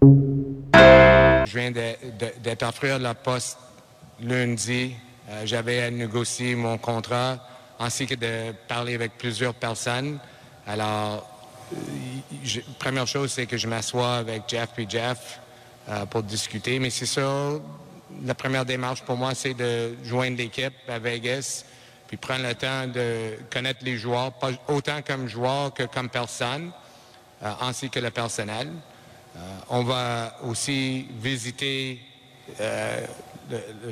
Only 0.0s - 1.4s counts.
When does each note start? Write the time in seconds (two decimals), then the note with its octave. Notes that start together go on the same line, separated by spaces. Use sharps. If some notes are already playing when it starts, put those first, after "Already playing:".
0.02 C#3
0.74 C2 E4 C5 A#5 F#6